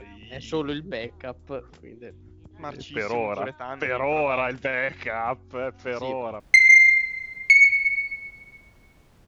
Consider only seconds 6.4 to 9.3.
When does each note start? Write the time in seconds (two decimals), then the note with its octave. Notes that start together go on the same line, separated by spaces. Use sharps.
6.54 C7
7.50 C#7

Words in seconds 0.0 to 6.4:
è solo il backup, quindi Marcissimo, per ora, per ora il backup, eh, per Sì, ora.